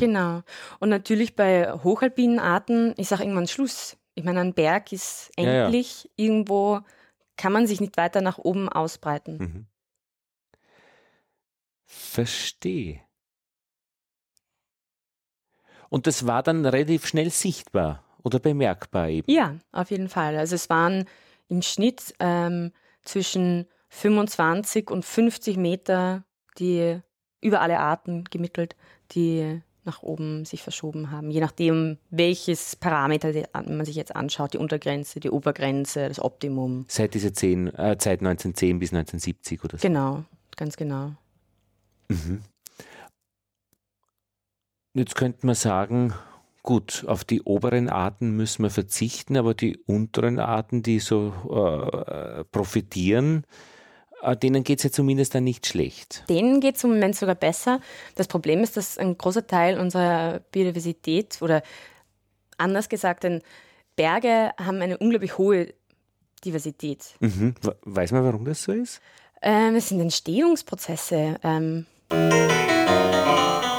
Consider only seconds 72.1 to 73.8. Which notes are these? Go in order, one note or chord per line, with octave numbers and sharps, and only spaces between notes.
E2
A#4 C5
B2 A4 B4
E4 F#4
F#2 D#4 F4
C#4 D#4
D3 F3
C4 D4
B3